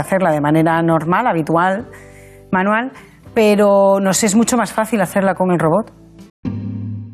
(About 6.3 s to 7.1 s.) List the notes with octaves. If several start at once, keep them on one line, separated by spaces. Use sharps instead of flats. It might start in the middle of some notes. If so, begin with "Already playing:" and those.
G#2 G3 A#3 C4